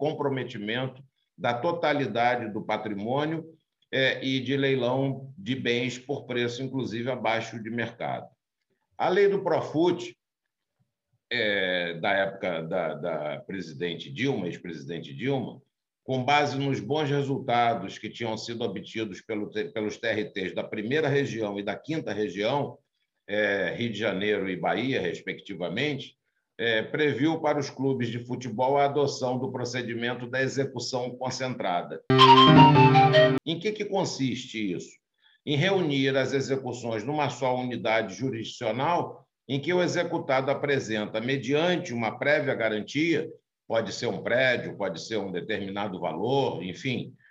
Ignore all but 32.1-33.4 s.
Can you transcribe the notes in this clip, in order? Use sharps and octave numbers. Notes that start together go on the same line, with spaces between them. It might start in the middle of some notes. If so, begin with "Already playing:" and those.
Already playing: C3
C6
A#5
C6
D#3
D3 A#5
C3 A5
G5
D#5